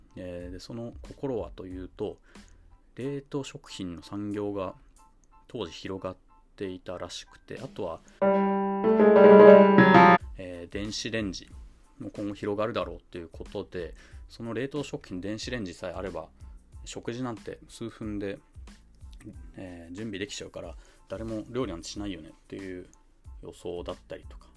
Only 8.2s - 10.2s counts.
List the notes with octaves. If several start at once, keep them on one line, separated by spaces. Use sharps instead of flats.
G3
A3
G#3
G3
G#3
G3
G#3
G3
F#3
F3